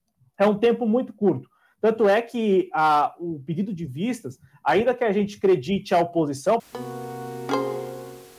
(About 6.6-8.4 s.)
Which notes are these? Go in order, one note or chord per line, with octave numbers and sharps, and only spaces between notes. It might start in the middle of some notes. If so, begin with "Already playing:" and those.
C3 A#3 B3 F#4
C#4 G#4 C5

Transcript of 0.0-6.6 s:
é um tempo muito curto. Tanto é que a, o pedido de vistas, ainda que a gente acredite a oposição,